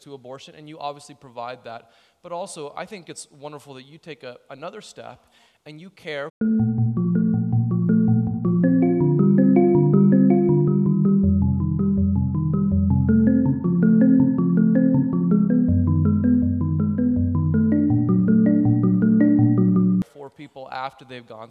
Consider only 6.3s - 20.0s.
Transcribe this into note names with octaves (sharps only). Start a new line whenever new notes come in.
A3
A#2
A#2
F3
A3
A#2
A#2
F3
A3
A#2
A#2
F3
C4
F4
D3
G3
C4
F4
D3
G3
C4
F4
D3
G3
D#3
G3
F2
C3
D#3
G3
F2
C3
D#3
G3
F2
C3
A3
C4
C#3
F3
A3
C4
C#3
F3
A3
C4
C#3
F3
G#3
B3
F#2
D#3
G#3
B3
F#2
D#3
G#3
B3
F#2
D#3
A3
D4
A#2
F#3
A3
D4
A#2
F#3
A3
D4
A#2
F#3
F#3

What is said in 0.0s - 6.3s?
to abortion, and you obviously provide that. But also, I think it's wonderful that you take a, another step and you care